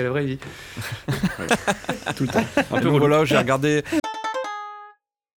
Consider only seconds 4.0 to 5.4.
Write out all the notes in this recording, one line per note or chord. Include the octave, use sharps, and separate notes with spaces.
A4
A4
A4
C5
G#4